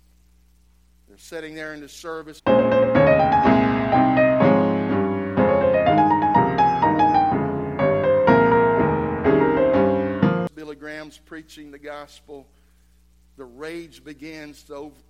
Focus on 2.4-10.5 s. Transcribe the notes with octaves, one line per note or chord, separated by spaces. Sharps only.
A#1 A#2 G#3 C#4 C5
C5
C5
C5
F1 D#2 C#3 C#5
D#5
G5
G#5
C2 A#2 G#3 C4
C2 C3 G3 C4 D#4 G5
D#5
G#2 F3 G#3 C4 C#5
G2 G3 C#4
F2 C#3 G#3 C#4 C5
C#5
C5
D#5
G2 D#3 G#3 D#4 F5
G#5
A#5
G#5
C#2 C3 F3 A#3 A#5
G#5
G#1 G2 D#3 A#3 D#4 A#5
G#5
G5
G1 F2 C#3 G#3
G#1 G2 G3 C#5
C5
C2 A#2 F3 G#3 C4 A#4
A#4
F1 D#2 D#3 G#3
C2 C3 D#3 G3 C#4 G#4
A#4
C5
G2 G3 C#4
F3 A#3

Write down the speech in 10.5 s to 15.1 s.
Billy Graham's preaching the gospel. The rage begins to